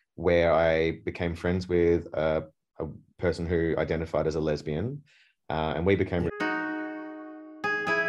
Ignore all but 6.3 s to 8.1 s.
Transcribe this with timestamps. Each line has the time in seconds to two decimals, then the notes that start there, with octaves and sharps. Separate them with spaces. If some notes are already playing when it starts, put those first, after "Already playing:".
Already playing: G#4
6.40 D#4 F#4
7.64 G#4
7.87 E4 G#4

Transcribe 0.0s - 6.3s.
where i became friends with a, a person who identified as a lesbian uh, and we became Yeah.